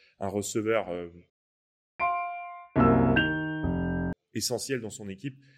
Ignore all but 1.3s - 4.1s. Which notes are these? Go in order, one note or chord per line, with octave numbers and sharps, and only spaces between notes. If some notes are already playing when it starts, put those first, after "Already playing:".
F5 C6 D7
C2 F#2 A#3 E6
D#3 G6 F7
F1